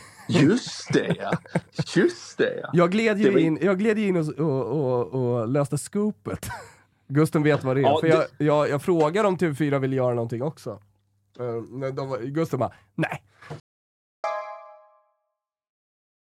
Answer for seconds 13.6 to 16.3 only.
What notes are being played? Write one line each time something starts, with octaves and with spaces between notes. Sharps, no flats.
D#5 E5 G#5 C6 D6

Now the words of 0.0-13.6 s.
Just det ja. Just det ja. Jag gled ju var- in, jag gled in och, och, och, och löste scoopet. Gusten vet vad det är, Ja, för det- jag, jag, jag frågade om TV4 ville göra någonting också. Uh, de Gusten bara, nej.